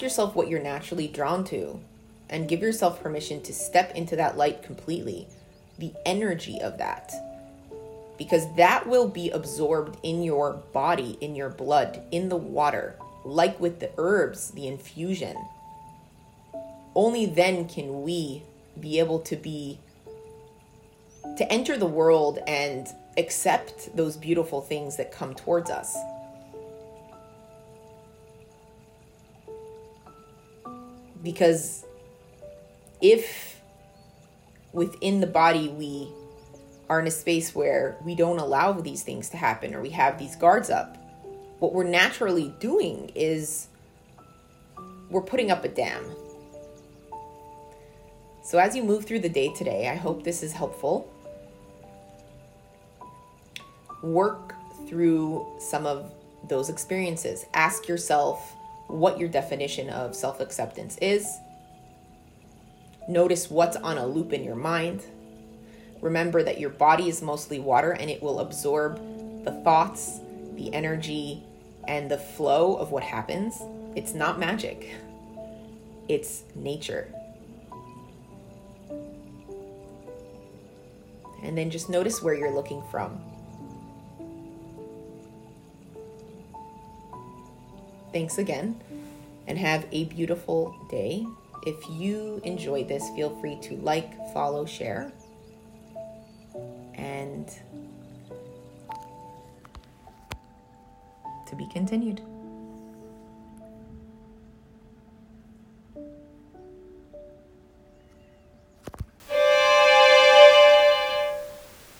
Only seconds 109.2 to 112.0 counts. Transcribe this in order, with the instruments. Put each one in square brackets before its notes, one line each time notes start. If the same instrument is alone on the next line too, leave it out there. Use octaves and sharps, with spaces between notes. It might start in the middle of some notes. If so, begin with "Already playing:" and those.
[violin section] C5 D5 G#5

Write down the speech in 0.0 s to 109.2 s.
yourself what you're naturally drawn to and give yourself permission to step into that light completely, the energy of that. Because that will be absorbed in your body, in your blood, in the water like with the herbs, the infusion, only then can we be able to be to enter the world and accept those beautiful things that come towards us. Because if within the body we are in a space where we don't allow these things to happen or we have these guards up, what we're naturally doing is we're putting up a dam. So as you move through the day today, I hope this is helpful. Work through some of those experiences. Ask yourself what your definition of self acceptance is. Notice what's on a loop in your mind. Remember that your body is mostly water and it will absorb the thoughts, the energy, and the flow of what happens. It's not magic, it's nature. And then just notice where you're looking from. Thanks again and have a beautiful day. If you enjoyed this, feel free to like, follow, share, and be continued.